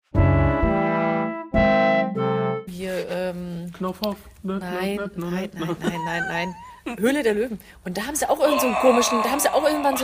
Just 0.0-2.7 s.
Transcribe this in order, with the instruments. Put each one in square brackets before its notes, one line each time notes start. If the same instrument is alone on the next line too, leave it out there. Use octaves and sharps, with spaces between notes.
[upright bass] C#2 F#2 [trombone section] G#3 C#4 D4 [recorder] E4
[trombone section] E3 G3 [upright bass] A3
[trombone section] D#3 C4 [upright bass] F#3 G#3 [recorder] E5
[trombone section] C3 [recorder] A4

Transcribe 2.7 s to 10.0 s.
hier, ähm, Knopf auf. nein, nein, nein, nein, nein, nein. Höhle der Löwen. Und da haben sie auch irgend so einen komischen, da haben sie auch irgendwann so